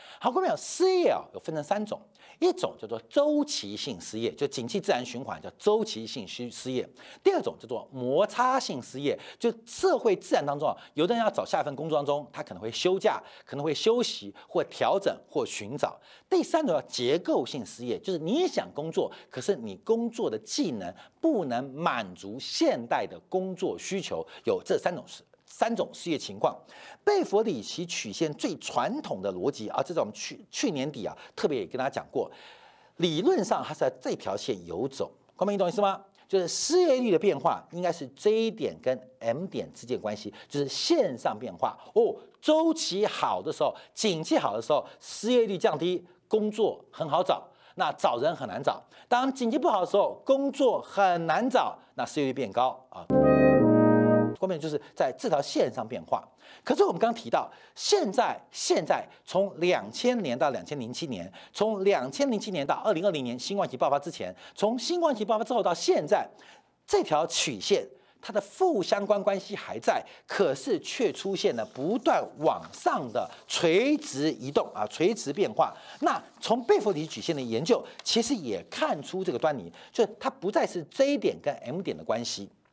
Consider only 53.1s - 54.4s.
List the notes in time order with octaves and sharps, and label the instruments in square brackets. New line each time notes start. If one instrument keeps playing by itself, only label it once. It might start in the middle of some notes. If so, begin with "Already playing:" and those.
Already playing: [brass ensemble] D2 C3 G3 C4
D#5
A#2 G#3 D#4